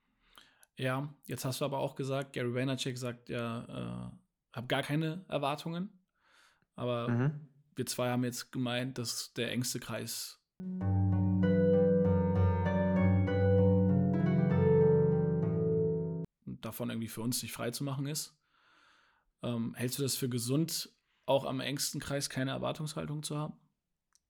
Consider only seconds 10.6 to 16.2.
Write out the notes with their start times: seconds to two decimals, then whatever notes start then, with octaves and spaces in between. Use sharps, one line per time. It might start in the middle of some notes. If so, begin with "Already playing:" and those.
Already playing: F#3
10.81 G2
11.12 F#3
11.42 E3 B4
11.73 G3
12.04 F#2
12.35 F#2
12.65 F#3 D5
12.96 G2 C#5
13.27 G2 B4
13.58 F#3
13.89 C#3
14.13 E4
14.20 E3
14.26 F#4
14.38 G4
14.49 F#2 A4
14.81 G3
15.12 G3
15.42 A2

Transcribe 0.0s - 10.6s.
Ja, jetzt hast du aber auch gesagt, Gary Vaynerchuk sagt ja, äh, habe gar keine Erwartungen. Aber mhm. wir zwei haben jetzt gemeint, dass der engste Kreis